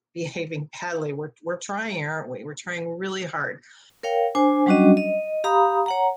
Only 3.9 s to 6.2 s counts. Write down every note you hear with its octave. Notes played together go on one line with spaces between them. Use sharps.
A#4 C#5 F5 G5
D4 C5 G#5
F#3 G3 C#4 D4 F#4 D#5
D#5
G4 F5 A#5 B5 D#6
C#5 F#5 A#5